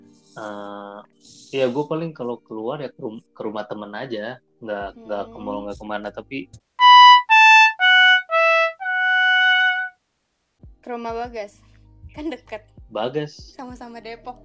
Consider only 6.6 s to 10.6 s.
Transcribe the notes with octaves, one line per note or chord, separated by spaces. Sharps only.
B5
A5
F#5
E5
F#5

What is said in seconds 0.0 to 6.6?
Eh, ya gue paling kalau keluar ya ke, rum- ke rumah temen aja nggak nggak ke Hmm. mall nggak ke mana tapi